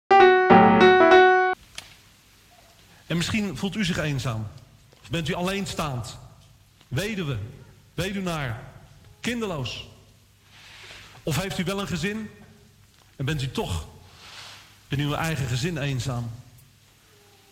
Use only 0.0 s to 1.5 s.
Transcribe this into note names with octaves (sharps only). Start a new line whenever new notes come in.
G4
F#4
B1 A2 F#3 G4
F#4
E4
F#4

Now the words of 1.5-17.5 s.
En misschien voelt u zich eenzaam. Of bent u alleenstaand. Weduwe, weduwnaar, kinderloos. Of heeft u wel een gezin en bent u toch in uw eigen gezin eenzaam?